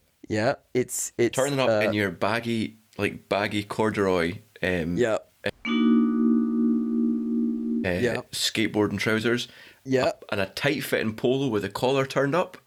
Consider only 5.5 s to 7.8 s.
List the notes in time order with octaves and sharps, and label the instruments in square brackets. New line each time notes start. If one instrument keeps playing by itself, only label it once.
[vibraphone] A#3 D4 D#4 F#4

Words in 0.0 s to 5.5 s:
Yeah, it's it's Turning up uh, in your baggy, like baggy corduroy um, Yeah, uh,